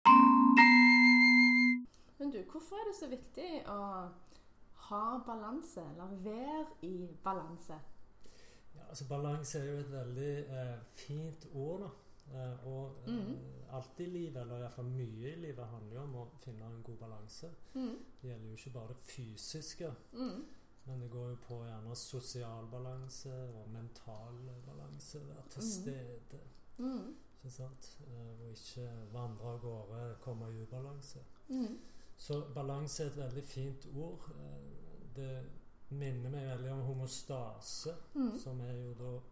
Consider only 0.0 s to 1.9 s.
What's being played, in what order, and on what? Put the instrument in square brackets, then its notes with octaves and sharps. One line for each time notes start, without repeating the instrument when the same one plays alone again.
[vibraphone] A3 B3 C#4 [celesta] A#5 C6
[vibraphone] B3 [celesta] A#5 A#6 E7 [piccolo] C7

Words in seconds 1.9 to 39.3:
Men du, hvorfor er det så viktig å ha balanse, eller være i balanse? Ja, altså Balanse er jo et veldig eh, fint ord. da. Eh, og eh, Mhm. alt i livet, eller iallfall mye i livet, handler jo om å finne en god balanse. Mm. Det gjelder jo ikke bare det fysiske, Mm. men det går jo på gjerne sosial balanse og mental balanse. Være til Mhm. stede. Mm. ikke sant? Eh, og ikke vandre av gårde, komme i ubalanse. Mm. Så balanse er et veldig fint ord. Eh, Det minner meg veldig om homostase, Mm. som er jo da